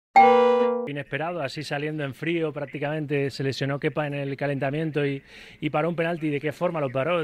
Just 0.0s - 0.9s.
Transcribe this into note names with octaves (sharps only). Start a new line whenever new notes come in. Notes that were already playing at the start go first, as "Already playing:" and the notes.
A#3 B4 G5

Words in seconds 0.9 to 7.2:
inesperado, así saliendo en frío prácticamente. Se lesionó Kepa en el calentamiento y, y paró un penalti. ¿De qué forma lo paró?